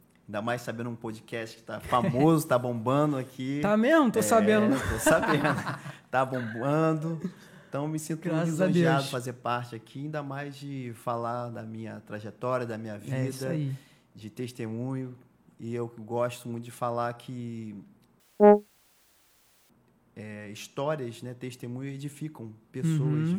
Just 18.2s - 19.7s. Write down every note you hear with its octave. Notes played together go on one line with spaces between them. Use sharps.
G#3